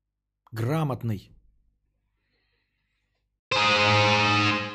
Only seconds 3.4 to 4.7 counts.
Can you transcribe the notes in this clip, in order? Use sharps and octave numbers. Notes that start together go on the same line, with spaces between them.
G#4 C5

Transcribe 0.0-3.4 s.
Грамотный.